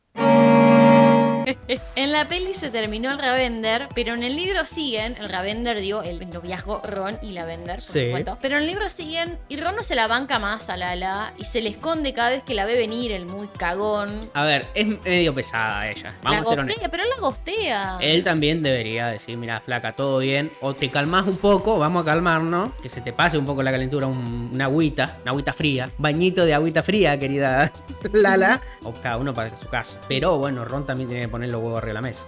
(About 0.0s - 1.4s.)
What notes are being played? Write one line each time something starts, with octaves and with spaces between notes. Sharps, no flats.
D3 G#3 A#3 C#4 A#4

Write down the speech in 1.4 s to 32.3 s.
en la peli se terminó el Ravender, pero en el libro siguen, el Ravender dio el noviazgo Ron y Lavender, por supuesto. Pero en el libro siguen y Ron no se la banca más a Lala y se le esconde cada vez que la ve venir el muy cagón. A ver, es medio pesada ella. Vamos a ser pero él la gostea. Él también debería decir, mira, flaca, todo bien. O te calmas un poco, vamos a calmarnos. Que se te pase un poco la calentura, una agüita, una agüita fría. Bañito de agüita fría, querida Lala. o cada uno para su casa. Pero bueno, Ron también tiene que poner los huevos arriba de la mesa.